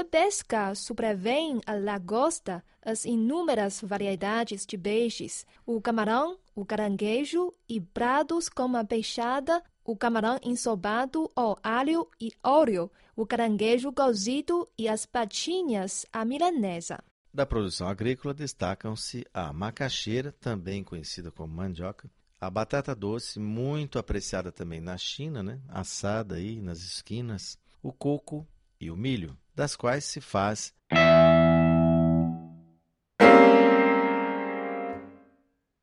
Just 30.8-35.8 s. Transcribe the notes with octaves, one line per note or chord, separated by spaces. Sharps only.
E2 E5
G3 G#3 A#3 C4 C#4 G4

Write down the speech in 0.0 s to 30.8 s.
pesca sobrevêm a lagosta, as inúmeras variedades de peixes, o camarão, o caranguejo e pratos como a peixada, o camarão ensobado ao alho e óleo, o caranguejo cozido e as patinhas à milanesa. Da produção agrícola destacam-se a macaxeira, também conhecida como mandioca, a batata doce, muito apreciada também na China, né? assada aí nas esquinas, o coco e o milho, das quais se faz